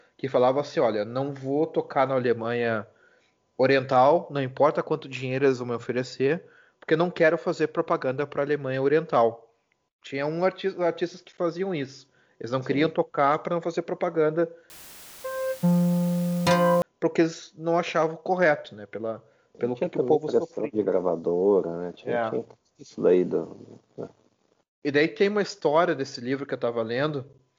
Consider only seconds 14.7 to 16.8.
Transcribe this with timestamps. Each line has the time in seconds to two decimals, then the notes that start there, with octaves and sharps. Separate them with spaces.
15.24 C5
15.63 F3
16.47 F3 C5 B5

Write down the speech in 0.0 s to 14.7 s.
que falavam assim: olha, não vou tocar na Alemanha Oriental, não importa quanto dinheiro eles vão me oferecer, porque não quero fazer propaganda para a Alemanha Oriental. Tinha um artista, artistas que faziam isso. Eles não Sim. queriam tocar para não fazer propaganda